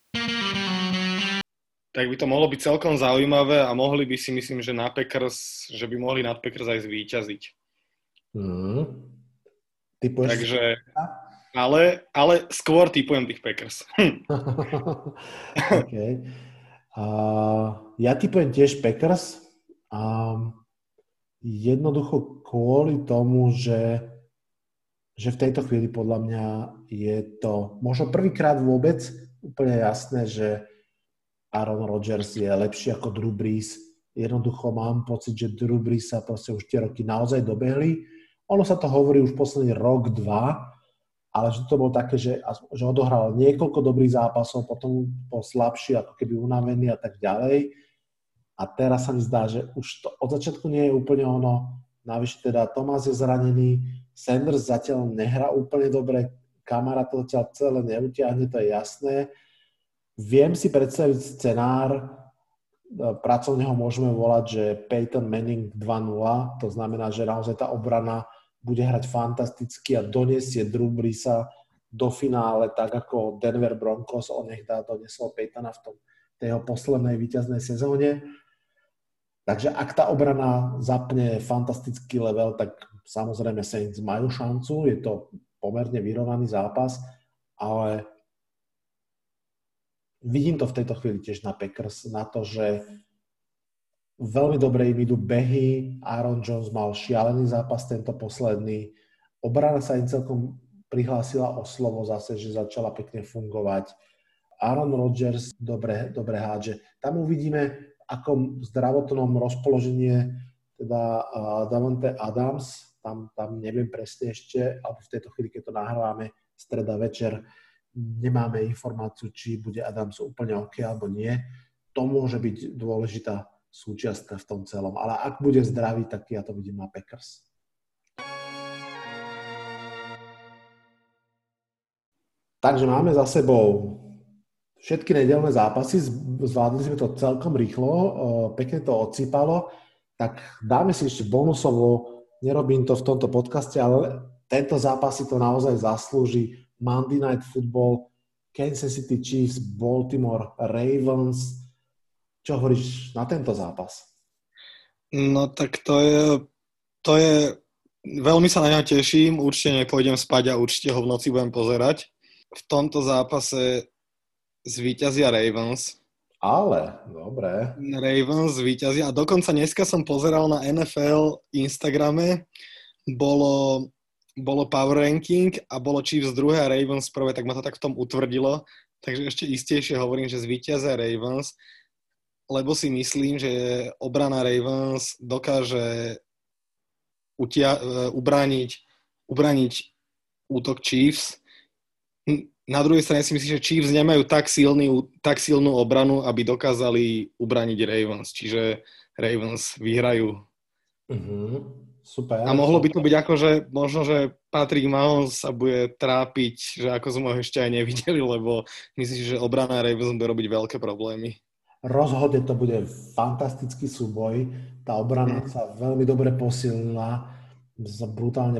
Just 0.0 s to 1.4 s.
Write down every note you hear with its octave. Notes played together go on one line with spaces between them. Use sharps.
A#3
A#3
G3
G3
F#3
F#3
G3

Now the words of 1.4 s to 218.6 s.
tak by to mohlo byť celkom zaujímavé a mohli by si, myslím, že na Packers, že by mohli nad Packers aj zvíťaziť. Mm. Typuješ Takže, ale, ale skôr typujem tých Packers. okay. uh, ja typujem tiež Packers. Um, jednoducho kvôli tomu, že, že v tejto chvíli podľa mňa je to možno prvýkrát vôbec úplne jasné, že Aaron Rodgers je lepší ako Drew Brees. Jednoducho mám pocit, že Drew Brees sa proste už tie roky naozaj dobehli. Ono sa to hovorí už posledný rok, dva ale že to bolo také, že, že odohral niekoľko dobrých zápasov, potom bol slabší, ako keby unavený a tak ďalej. A teraz sa mi zdá, že už to od začiatku nie je úplne ono. Navyše teda Tomás je zranený, Sanders zatiaľ nehrá úplne dobre, Kamara to zatiaľ celé neutiahne, to je jasné. Viem si predstaviť scenár, e, pracovne ho môžeme volať, že Peyton Manning 2-0, to znamená, že naozaj tá obrana bude hrať fantasticky a donesie Drew Breesa do finále, tak ako Denver Broncos dá donesol Peytona v tom, tej poslednej víťaznej sezóne. Takže ak tá obrana zapne fantastický level, tak samozrejme Saints majú šancu, je to pomerne vyrovnaný zápas, ale vidím to v tejto chvíli tiež na Packers, na to, že Veľmi dobre im idú behy. Aaron Jones mal šialený zápas tento posledný. Obrana sa im celkom prihlásila o slovo zase, že začala pekne fungovať. Aaron Rodgers dobre, dobre hádže. Tam uvidíme, ako zdravotnom rozpoloženie teda uh, Davante Adams, tam, tam neviem presne ešte, alebo v tejto chvíli, keď to nahrávame, streda večer, nemáme informáciu, či bude Adams úplne OK alebo nie. To môže byť dôležitá súčiastka v tom celom. Ale ak bude zdravý, tak ja to vidím na Packers. Takže máme za sebou všetky nedelné zápasy, zvládli sme to celkom rýchlo, pekne to odsýpalo, tak dáme si ešte bonusovo, nerobím to v tomto podcaste, ale tento zápas si to naozaj zaslúži. Monday Night Football, Kansas City Chiefs, Baltimore Ravens, čo hovoríš na tento zápas? No tak to je, to je, veľmi sa na ňa teším, určite nepôjdem spať a určite ho v noci budem pozerať. V tomto zápase zvíťazia Ravens. Ale, dobre. Ravens zvíťazia a dokonca dneska som pozeral na NFL Instagrame, bolo, bolo power ranking a bolo Chiefs druhé a Ravens prvé, tak ma to tak v tom utvrdilo. Takže ešte istejšie hovorím, že zvíťazia Ravens lebo si myslím, že obrana Ravens dokáže utia- e, ubrániť, ubrániť útok Chiefs. Na druhej strane si myslím, že Chiefs nemajú tak, silný, tak silnú obranu, aby dokázali ubrániť Ravens. Čiže Ravens vyhrajú. Mm-hmm. Super. A mohlo by to byť ako, že možno, že Patrick Mahomes sa bude trápiť, že ako sme ho ešte aj nevideli, lebo myslím, že obrana Ravens bude robiť veľké problémy. Rozhodne to bude fantastický súboj. Tá obrana sa veľmi dobre posilnila. Brutálne